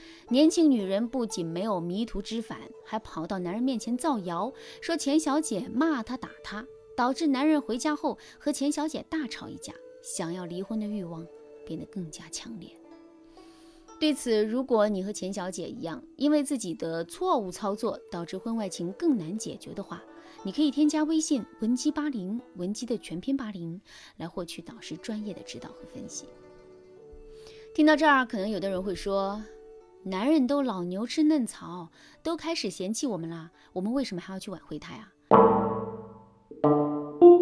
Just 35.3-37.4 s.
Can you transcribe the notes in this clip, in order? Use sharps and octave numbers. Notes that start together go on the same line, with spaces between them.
C2 A2
D3
F4